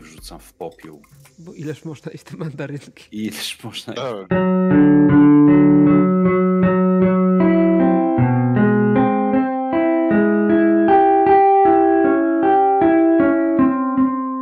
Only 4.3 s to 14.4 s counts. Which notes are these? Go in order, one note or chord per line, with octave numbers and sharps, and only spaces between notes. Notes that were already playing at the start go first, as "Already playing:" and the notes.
F#3
D3
D3
F#3
F#3
F#3
F#3
F#3
E4
C4
B2
G#3
C4
C4
E4
G#3
E4
G4
G4
E4
C#4
G4
E4
C#4
C4
C4